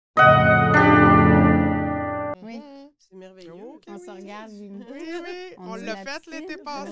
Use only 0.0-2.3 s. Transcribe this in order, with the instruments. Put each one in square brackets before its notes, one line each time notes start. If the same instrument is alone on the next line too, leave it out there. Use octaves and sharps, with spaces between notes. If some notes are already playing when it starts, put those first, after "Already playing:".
[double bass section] F2 A2 C#3 [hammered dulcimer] D#5 F#5
[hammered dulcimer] D4 G4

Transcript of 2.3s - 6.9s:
Oui. Mhm. C'est merveilleux. Ok, On oui. se regarde. Oui, oui, on, l'a la fait l'été passé.